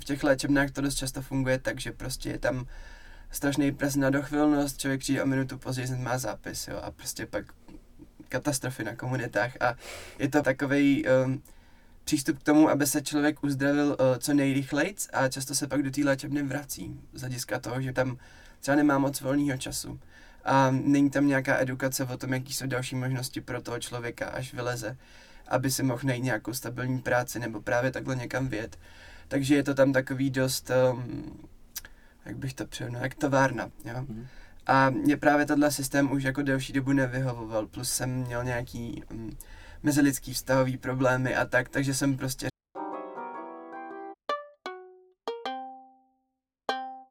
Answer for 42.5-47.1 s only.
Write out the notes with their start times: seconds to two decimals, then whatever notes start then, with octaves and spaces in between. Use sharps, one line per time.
42.75 F#3 G3 D4 D#4
42.92 C5 C#5 D#5 E5
43.15 B3 A#4 D5
43.34 E4 B4 C#5
43.72 G5 C6
43.90 G4
44.29 D5
44.66 F#4
45.28 A#4
45.46 C4
46.69 C4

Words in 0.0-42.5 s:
těch léčebnách to dost často funguje tak, že prostě je tam strašný pres na dochvilnost, člověk přijde o minutu později, má zápis, jo, a prostě pak katastrofy na komunitách a je to takový um, přístup k tomu, aby se člověk uzdravil uh, co nejrychleji a často se pak do té léčebny vrací z hlediska toho, že tam třeba nemá moc volného času a není tam nějaká edukace o tom, jaký jsou další možnosti pro toho člověka, až vyleze, aby si mohl najít nějakou stabilní práci nebo právě takhle někam vět. Takže je to tam takový dost, um, jak bych to přehnul, jak továrna, jo. Mm. A mě právě tenhle systém už jako delší dobu nevyhovoval, plus jsem měl nějaký um, mezilidský vztahový problémy a tak, takže jsem prostě